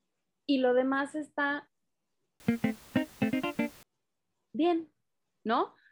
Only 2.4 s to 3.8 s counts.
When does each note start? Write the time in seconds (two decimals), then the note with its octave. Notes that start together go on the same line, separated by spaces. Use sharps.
2.48 A#3
2.64 A3 C4
2.96 C4 D#4
3.22 A3 C4
3.33 C4 D#4
3.43 D4 F4
3.59 A#3 D4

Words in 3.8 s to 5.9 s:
bien, ¿no?